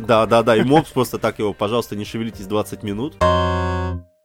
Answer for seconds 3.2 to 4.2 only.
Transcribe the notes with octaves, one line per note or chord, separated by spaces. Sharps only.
F2 F#3 C5 D#5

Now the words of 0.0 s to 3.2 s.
Да, да, да, и мопс просто так его, пожалуйста, не шевелитесь 20 минут.